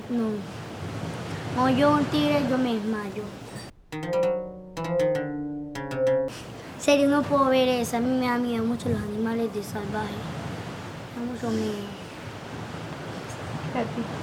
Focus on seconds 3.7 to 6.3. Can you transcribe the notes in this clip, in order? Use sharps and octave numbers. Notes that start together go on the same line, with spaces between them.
D#3
F3
G3
F#3
E3
F3
D#3
D3
C#3
C3
C#3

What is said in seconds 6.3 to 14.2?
En serio, no puedo ver eso. A mí me da miedo mucho los animales de salvaje. Me da mucho miedo. ¿Y a ti?